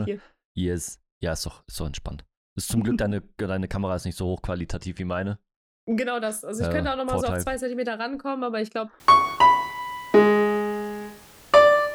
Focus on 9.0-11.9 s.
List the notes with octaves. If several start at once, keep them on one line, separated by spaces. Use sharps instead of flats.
C#6
B5
G#3
D5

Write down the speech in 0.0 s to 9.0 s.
hier. Yes. Ja, ist doch, ist doch entspannt. Ist zum Glück, deine, deine Kamera ist nicht so hochqualitativ wie meine. Genau das. Also ich Ja, könnte auch noch mal so auf zwei Zentimeter rankommen, aber ich glaube,